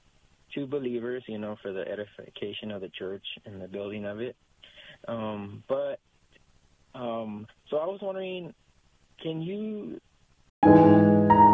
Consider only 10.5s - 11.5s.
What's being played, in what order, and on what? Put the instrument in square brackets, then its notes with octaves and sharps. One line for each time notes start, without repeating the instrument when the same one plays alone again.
[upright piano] G#2 E3 G#3 G#5
A#5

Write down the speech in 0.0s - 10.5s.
to believers, you know, for the edification of the church and the building of it. Um, but um, so I was wondering, can you